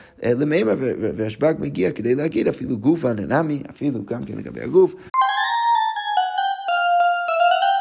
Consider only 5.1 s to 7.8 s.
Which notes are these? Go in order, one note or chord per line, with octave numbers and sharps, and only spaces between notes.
C6
G5
G#5
A5
A#5
A5
G#5
F#5
G5
F5
F5
E5
F5
F#5
G5